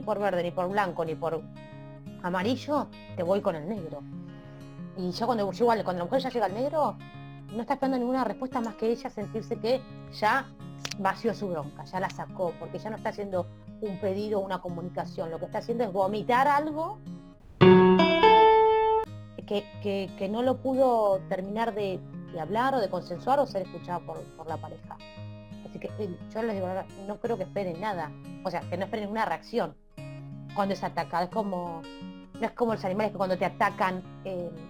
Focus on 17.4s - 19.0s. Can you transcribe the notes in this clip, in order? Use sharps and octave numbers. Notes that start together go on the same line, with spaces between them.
F#3
E4
A4